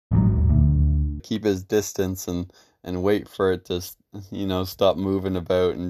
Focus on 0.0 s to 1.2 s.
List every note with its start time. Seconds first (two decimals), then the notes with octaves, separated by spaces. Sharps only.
0.11 A1 G#2 C#3 F#3
0.34 D#1
0.49 D2